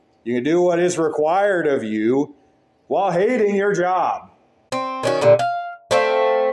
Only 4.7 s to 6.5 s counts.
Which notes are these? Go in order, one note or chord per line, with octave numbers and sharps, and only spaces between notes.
C4
D#3 C#4 F#4
A#2 D3 G3
F5
A3 C4 F5